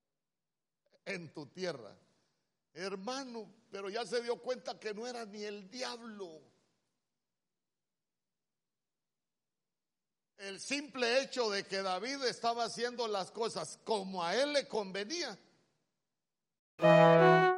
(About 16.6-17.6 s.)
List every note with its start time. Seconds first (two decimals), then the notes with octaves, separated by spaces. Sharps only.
16.82 E3 D#5
17.20 F#4